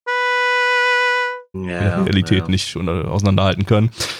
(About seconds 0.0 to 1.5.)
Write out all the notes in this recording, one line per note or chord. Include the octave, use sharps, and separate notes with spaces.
B4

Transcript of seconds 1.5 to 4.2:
Ja, Realität ja. nicht unter- auseinanderhalten können.